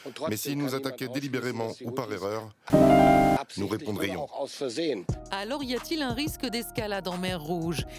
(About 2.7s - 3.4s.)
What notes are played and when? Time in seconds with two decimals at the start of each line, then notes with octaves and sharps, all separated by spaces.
2.72 D3 G3 C4 D#4 D#5
2.82 E5
2.90 F5
2.99 G5
3.07 F5